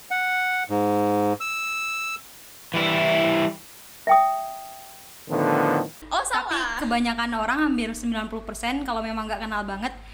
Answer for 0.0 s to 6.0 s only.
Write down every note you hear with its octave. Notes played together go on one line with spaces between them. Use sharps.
F#5
G#2
E6
E3 G3 E4
E5 G5 D#6
A2 D3 D#3 F3 B3